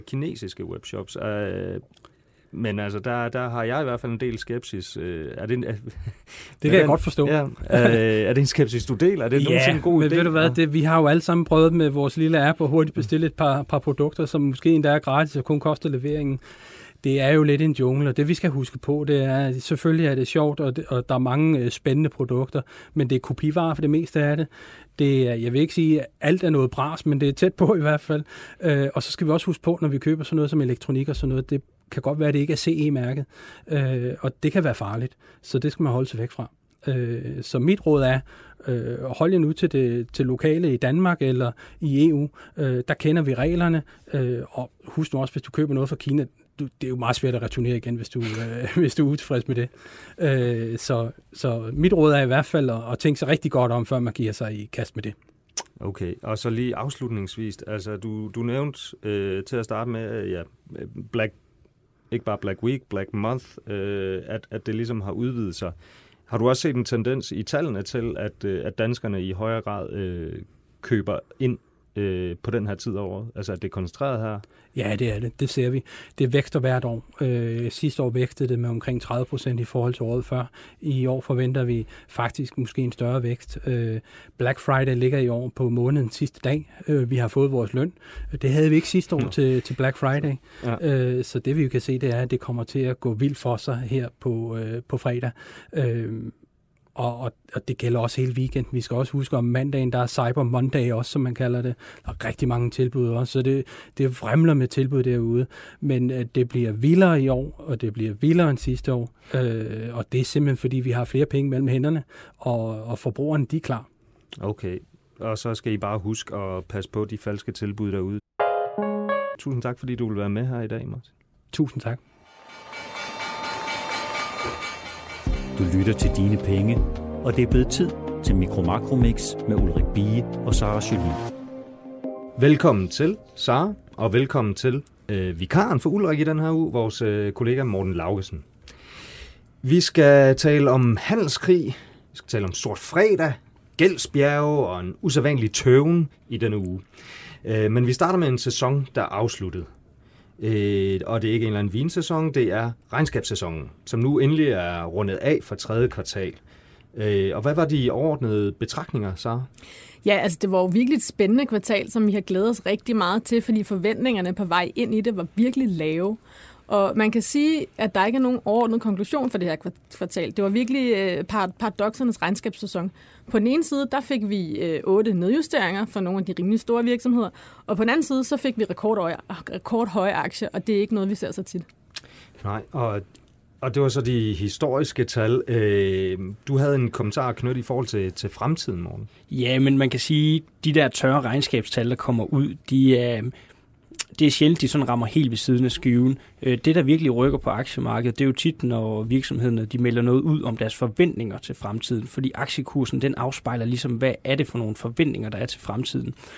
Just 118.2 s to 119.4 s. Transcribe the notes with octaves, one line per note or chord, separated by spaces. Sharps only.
G#4 B4 C5 D5 D#5 F5
G#3 C#5
C#5 D5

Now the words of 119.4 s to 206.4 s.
Tusind tak, fordi du vil være med her i dag, Martin. Tusind tak. Du lytter til Dine Penge, og det er blevet tid til Mikro Makromix med Ulrik Bie og Sara Jolie. Velkommen til, Sara, og velkommen til øh, vikaren for Ulrik i den her uge, vores øh, kollega Morten Laugesen. Vi skal tale om handelskrig, vi skal tale om Sort Fredag, gældsbjerge og en usædvanlig tøven i denne uge. Øh, men vi starter med en sæson, der er afsluttet. Øh, og det er ikke en eller anden vinsæson, det er regnskabssæsonen, som nu endelig er rundet af for tredje kvartal. Øh, og hvad var de overordnede betragtninger, så? Ja, altså det var jo virkelig et spændende kvartal, som vi har glædet os rigtig meget til, fordi forventningerne på vej ind i det var virkelig lave. Og man kan sige, at der ikke er nogen overordnet konklusion for det her kvartal. Det var virkelig øh, paradoxernes regnskabssæson. På den ene side, der fik vi øh, otte nedjusteringer for nogle af de rimelig store virksomheder, og på den anden side, så fik vi rekordhøje, rekordhøje aktier, og det er ikke noget, vi ser så tit. Nej, og og det var så de historiske tal. Øh, du havde en kommentar knyttet i forhold til, til fremtiden, morgen. Ja, men man kan sige, de der tørre regnskabstal, der kommer ud, de er, det er sjældent, de sådan rammer helt ved siden af skiven. Øh, det, der virkelig rykker på aktiemarkedet, det er jo tit, når virksomhederne de melder noget ud om deres forventninger til fremtiden. Fordi aktiekursen, den afspejler ligesom, hvad er det for nogle forventninger, der er til fremtiden.